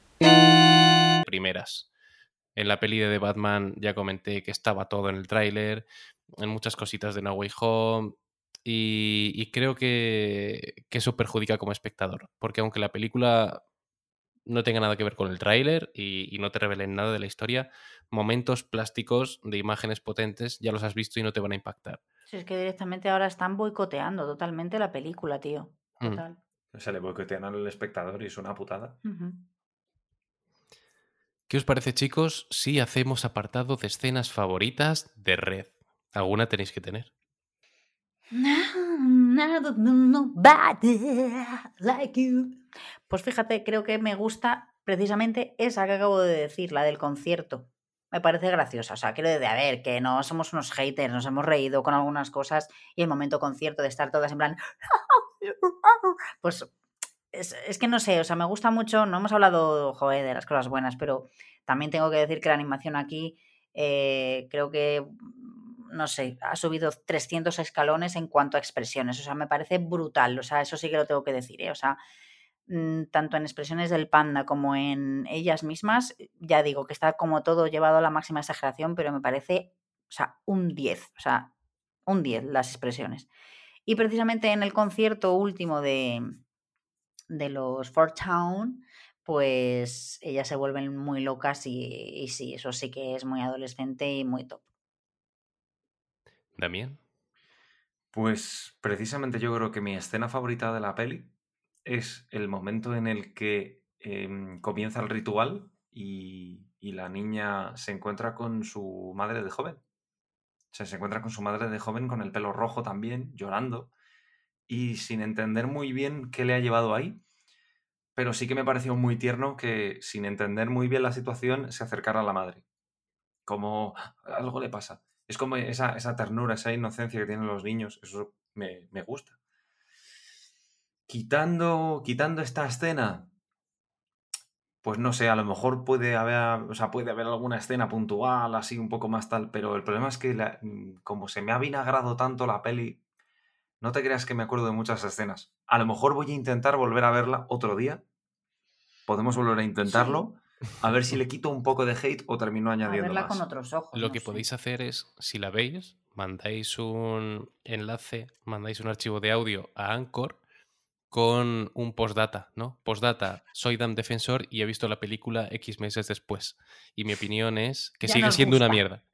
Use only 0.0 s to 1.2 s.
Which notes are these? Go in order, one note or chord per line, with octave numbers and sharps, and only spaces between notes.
E3 D#4 F4 F#5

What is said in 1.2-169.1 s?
primeras. En la peli de The Batman ya comenté que estaba todo en el tráiler, en muchas cositas de No Way Home, y, y creo que, que eso perjudica como espectador, porque aunque la película no tenga nada que ver con el tráiler y, y no te revelen nada de la historia, momentos plásticos de imágenes potentes ya los has visto y no te van a impactar. Si es que directamente ahora están boicoteando totalmente la película, tío. Mm. Total. Se le boicotean al espectador y es una putada. Ujú. ¿Qué os parece, chicos, si hacemos apartado de escenas favoritas de Red? ¿Alguna tenéis que tener? Like you. Pues fíjate, creo que me gusta precisamente esa que acabo de decir, la del concierto. Me parece graciosa. O sea, quiero decir, a ver, que no somos unos haters, nos hemos reído con algunas cosas y el momento concierto de estar todas en plan. Pues es, es que no sé, o sea, me gusta mucho. No hemos hablado, joder, de las cosas buenas, pero también tengo que decir que la animación aquí eh, creo que, no sé, ha subido 300 escalones en cuanto a expresiones. O sea, me parece brutal. O sea, eso sí que lo tengo que decir. ¿eh? O sea, mm, tanto en expresiones del panda como en ellas mismas, ya digo que está como todo llevado a la máxima exageración, pero me parece, o sea, un 10. O sea, un 10 las expresiones. Y precisamente en el concierto último de, de los Four Town, pues ellas se vuelven muy locas y, y sí, eso sí que es muy adolescente y muy top. Damián. Pues precisamente yo creo que mi escena favorita de la peli es el momento en el que em, comienza el ritual y, y la niña se encuentra con su madre de joven. O sea, se encuentra con su madre de joven con el pelo rojo también, llorando, y sin entender muy bien qué le ha llevado ahí, pero sí que me pareció muy tierno que, sin entender muy bien la situación, se acercara a la madre. Como "Ah, algo le pasa. Es como esa, esa ternura, esa inocencia que tienen los niños, eso me, me gusta. Quitando, quitando esta escena, pues no sé, a lo mejor puede haber, o sea, puede haber alguna escena puntual, así un poco más tal, pero el problema es que como se me ha vinagrado tanto la peli, no te creas que me acuerdo de muchas escenas. A lo mejor voy a intentar volver a verla otro día. Podemos volver a intentarlo. A ver si le quito un poco de hate o termino A añadiendo verla más. con otros ojos. Lo no que sé. podéis hacer es, si la veis, mandáis un enlace, mandáis un archivo de audio a Anchor con un postdata, ¿no? Postdata, soy Dan Defensor y he visto la película X meses después. Y mi opinión es que Ya sigue siendo una mierda.